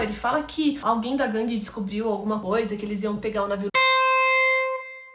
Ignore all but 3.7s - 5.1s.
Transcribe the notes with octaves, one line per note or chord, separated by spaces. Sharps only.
C5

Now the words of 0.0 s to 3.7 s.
Ele fala que alguém da gangue descobriu alguma coisa, que eles iam pegar o navio